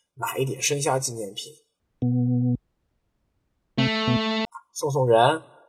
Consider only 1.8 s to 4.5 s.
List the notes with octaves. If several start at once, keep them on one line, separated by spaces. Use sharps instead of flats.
B2 B3
C3 A3 C4
B2 B3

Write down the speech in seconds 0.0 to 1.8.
买一点生肖纪念品，